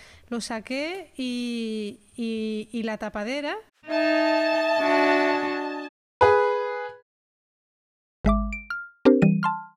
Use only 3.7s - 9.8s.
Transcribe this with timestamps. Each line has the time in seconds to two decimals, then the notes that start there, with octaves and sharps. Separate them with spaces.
3.88 D#4 D#5 E5 G#5 A5
4.81 D4 F#4
6.21 G#4 B4
8.25 G#1 G#3 E5 D6
8.53 D7
8.70 F6
9.05 C4 D4 G4 A#4 C5
9.22 E3 G3 D#7
9.43 A5 C6 F6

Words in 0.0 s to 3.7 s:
Lo saqué y, y- y la tapadera